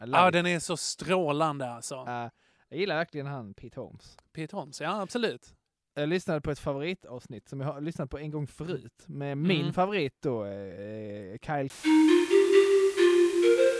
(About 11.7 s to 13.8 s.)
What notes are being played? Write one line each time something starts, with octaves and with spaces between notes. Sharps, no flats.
D#4
F4
G4
G4
F4
A#4
C5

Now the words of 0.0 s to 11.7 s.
Ja, it. den är så strålande alltså. Eh, jag gillar verkligen han Pete Holmes. Pete Holmes, ja absolut. Jag lyssnade på ett favoritavsnitt som jag har lyssnat på en gång förut. Med min Mm. favorit då, eh, Kyle